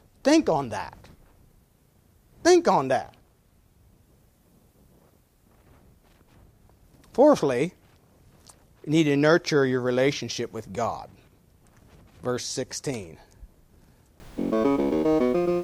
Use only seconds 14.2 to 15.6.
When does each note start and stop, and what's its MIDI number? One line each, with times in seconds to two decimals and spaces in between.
14.37 14.50 30
14.52 14.63 45
14.64 14.76 49
14.78 14.91 37
14.91 15.00 39
15.05 15.19 51
15.20 15.30 47
15.34 15.42 53
15.47 15.59 53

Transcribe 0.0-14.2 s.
Think on that. Think on that. Fourthly, You need to nurture your relationship with God. Verse 16.